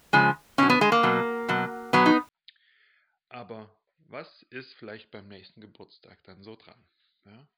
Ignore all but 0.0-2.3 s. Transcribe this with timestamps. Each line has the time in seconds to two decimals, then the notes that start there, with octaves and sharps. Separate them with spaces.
0.13 C#3 F3 G#3
0.58 B2 F#3 C#4
0.70 B3
0.81 G#3
0.92 A#3
1.03 B2 F#3
1.48 B2 F#3
1.93 B2 F#3 B3
2.06 D#4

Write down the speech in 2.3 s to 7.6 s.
Aber was ist vielleicht beim nächsten Geburtstag dann so dran? Ja?